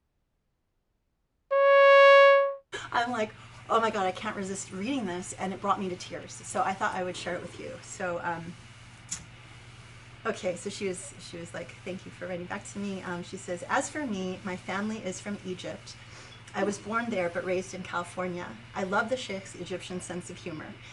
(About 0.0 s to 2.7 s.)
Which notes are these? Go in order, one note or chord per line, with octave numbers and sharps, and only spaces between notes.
C#5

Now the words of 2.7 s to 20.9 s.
I'm like, oh my god, I can't resist reading this, and it brought me to tears. So I thought I would share it with you. So, um, okay, so she was she was like, thank you for writing back to me. Um, she says, as for me, my family is from Egypt. I was born there but raised in California. I love the Sheikh's Egyptian sense of humor.